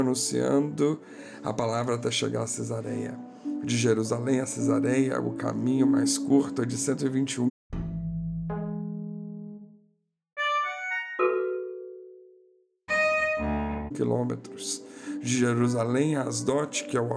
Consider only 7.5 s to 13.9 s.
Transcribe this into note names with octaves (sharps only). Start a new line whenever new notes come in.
G#1 E3
G#3
D5
F#5
A#5
F#4 G#4 A4 B4
D#5
D2